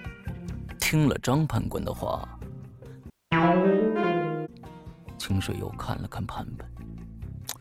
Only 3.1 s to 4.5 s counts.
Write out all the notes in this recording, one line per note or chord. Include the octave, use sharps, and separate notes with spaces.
E3 E4
F3
F#3
G3 D#4
A3
G#3 F4
F3
E3
D#3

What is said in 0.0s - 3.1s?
听了张判官的话，